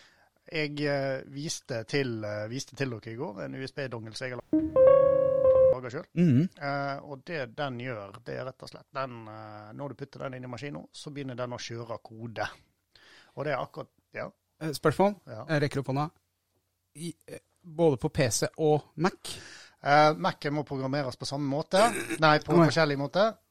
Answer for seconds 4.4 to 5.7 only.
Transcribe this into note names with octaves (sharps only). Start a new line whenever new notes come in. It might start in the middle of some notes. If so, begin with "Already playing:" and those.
D#4
C5
C#5
C5
C5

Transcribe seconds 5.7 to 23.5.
laga sjøl. Mhm. og det den gjør, det er rett og slett den, eh, Når du putter den inn i maskinen, så begynner den å kjøre kode. Og det er akkurat Ja. Eh, Spørsmål? Ja. Jeg rekker opp hånda. I, eh, både på PC og Mac. Uh, Mac-en må programmeres på samme måte. Nei, på forskjellig måte.